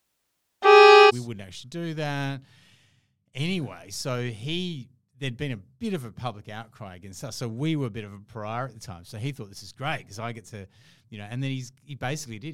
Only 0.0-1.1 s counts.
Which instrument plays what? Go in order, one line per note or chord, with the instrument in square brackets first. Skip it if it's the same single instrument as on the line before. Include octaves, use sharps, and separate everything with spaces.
[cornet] G4 [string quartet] G#4